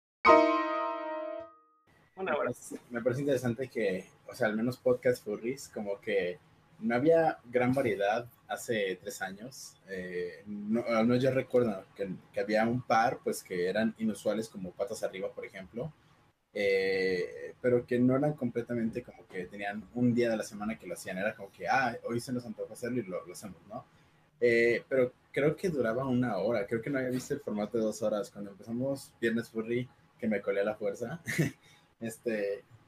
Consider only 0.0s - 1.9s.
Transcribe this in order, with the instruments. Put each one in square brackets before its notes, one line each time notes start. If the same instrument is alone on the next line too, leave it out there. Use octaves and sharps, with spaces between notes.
[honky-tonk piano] D#4 E4 A#4 C6 D#6 C#7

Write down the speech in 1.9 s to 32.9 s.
me, parece, interesante que, o sea, al menos podcast furries, como que no había gran variedad hace tres años. Eh, no, al menos yo recuerdo que, que, había un par, pues, que eran inusuales, como Patas Arriba, por ejemplo, eh, pero que no eran completamente como que tenían un día de la semana que lo hacían. Era como que, ah, hoy se nos antoja hacerlo y lo, lo hacemos, ¿no? Eh, pero creo que duraba una hora. Creo que no había visto el formato de dos horas. Cuando empezamos Viernes Furry, que me colé a la fuerza. este,